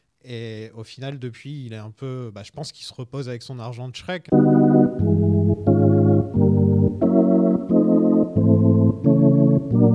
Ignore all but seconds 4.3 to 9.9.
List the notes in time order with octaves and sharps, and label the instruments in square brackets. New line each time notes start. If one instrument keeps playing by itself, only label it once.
[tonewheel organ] D3 G3 B3 D#4 F#4
G2 E3 G#3
G#2 D#3 G#3 C#4 F4
G2 D3 G3 A#3
F#3 A#3 C#4 E4
F3 A3 C4 D#4
G#2 E3 A3 C4
C#3 E3 A3 C#4
A#2 F#3 A#3 D4